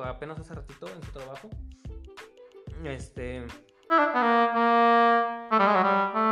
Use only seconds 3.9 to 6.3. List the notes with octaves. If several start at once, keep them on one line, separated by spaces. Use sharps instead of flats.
E4
D4
B3
A#3
A#3
A3
G3
G#3
F#3
G3
A3